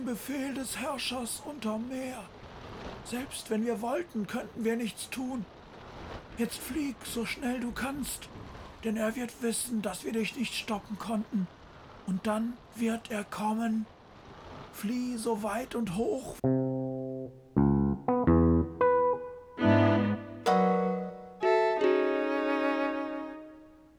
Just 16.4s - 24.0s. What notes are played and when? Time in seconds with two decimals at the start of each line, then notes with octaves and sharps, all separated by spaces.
16.44 C3
17.57 C#2
18.08 B3
18.27 E2
18.81 B4
19.59 G#2 B3 D4 E4
20.46 F#3 A#4 B4 D5 D#5 F#5 B5 C#6
21.43 F#4 A4 E5
21.81 C#4 D#4 F#4 G#4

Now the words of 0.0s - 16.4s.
Befehl des Herrschers unterm Meer. Selbst wenn wir wollten, könnten wir nichts tun. Jetzt flieg so schnell du kannst denn er wird wissen, dass wir dich nicht stoppen konnten. Und dann wird er kommen. Flieh so weit und hoch,